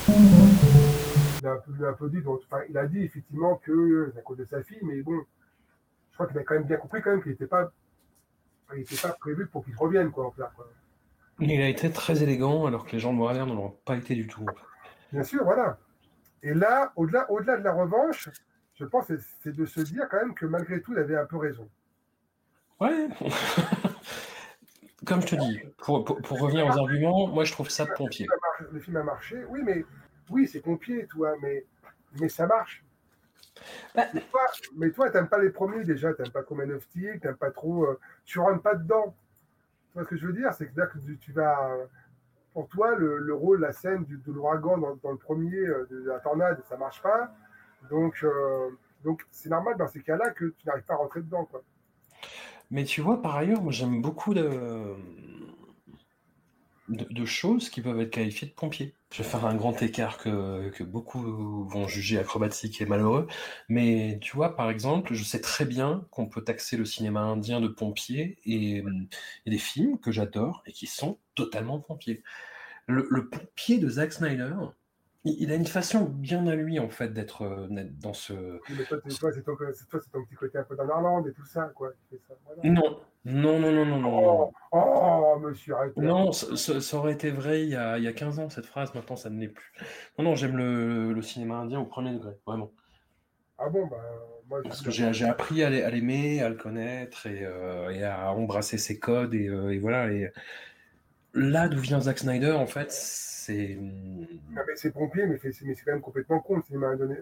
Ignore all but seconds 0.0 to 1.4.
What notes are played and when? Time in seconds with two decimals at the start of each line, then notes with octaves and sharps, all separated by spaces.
0.08 G#3
0.23 G3
0.32 F3
0.39 G3
0.62 D3
0.74 D3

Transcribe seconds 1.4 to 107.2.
Il a un peu, il a un peu dit, donc, enfin, il a dit effectivement que c'est à cause de sa fille, mais bon, je crois qu'il a quand même bien compris quand même qu'il n'était pas, il était pas prévu pour qu'il revienne, quoi, en clair, quoi. Il a été très élégant alors que les gens de Warner ne l'ont pas été du tout. Bien sûr, voilà. Et là, au-delà, au-delà de la revanche, je pense que c'est de se dire quand même que malgré tout, il avait un peu raison. Ouais. Comme je te dis, pour, pour, pour revenir aux arguments, moi je trouve ça pompier. Le film a marché, oui, mais oui, c'est pompier, toi, mais, mais ça marche. Bah. Mais toi, mais toi, t'aimes pas les premiers déjà, t'aimes pas Common of Steel, t'aimes pas trop, euh, tu rentres pas dedans. Tu vois ce que je veux dire? C'est que, là que tu, tu vas, pour toi, le, le rôle, la scène du, de l'ouragan dans, dans le premier, euh, de la tornade, ça marche pas. Donc, euh, donc c'est normal dans ces cas-là que tu n'arrives pas à rentrer dedans, quoi. Mais tu vois, par ailleurs, moi j'aime beaucoup de... de, de choses qui peuvent être qualifiées de pompiers. Je vais faire un grand écart que, que beaucoup vont juger acrobatique et malheureux, mais tu vois, par exemple, je sais très bien qu'on peut taxer le cinéma indien de pompiers et, des films que j'adore et qui sont totalement pompiers. Le, le pompier de Zack Snyder, Il a une façon bien à lui, en fait, d'être euh, dans ce. Mais toi, c'est ton, petit côté un peu dans l'Irlande et tout ça, quoi. qui fait ça, voilà. Non, non, non, non, non, non. Oh, oh, monsieur, arrêtez. Non, ça, aurait été vrai il y, a, il y a 15 ans, cette phrase, maintenant ça ne l'est plus. Non, non, j'aime le, le cinéma indien au premier degré, vraiment. Ah bon, bah, moi, Parce que j'ai appris à l'ai- à l'aimer, à le connaître et, euh, et à embrasser ses codes, et, euh, et voilà. Et là d'où vient Zack Snyder, en fait, c'est. C'est pompier, mais c'est quand même complètement con le cinéma indonésien.